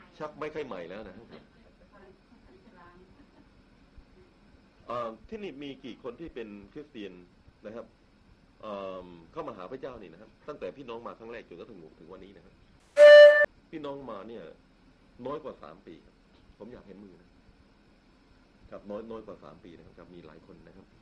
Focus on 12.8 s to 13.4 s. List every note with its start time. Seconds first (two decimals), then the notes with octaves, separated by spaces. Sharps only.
12.98 D5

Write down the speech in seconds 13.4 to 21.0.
พี่น้องมาเนี่ยน้อยกว่าสามปีครับผมอยากเห็นมือนะครับน้อยน้อยกว่าสามปีนะครับครับมีหลายคนนะครับ